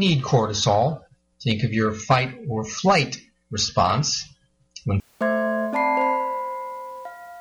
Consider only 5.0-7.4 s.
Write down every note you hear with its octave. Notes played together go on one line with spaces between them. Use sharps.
A3 C5 E5 C6 G#6
C4 D5 A5 B5 C7
C5 B5
F5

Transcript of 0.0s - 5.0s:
need cortisol. Think of your fight or flight response. When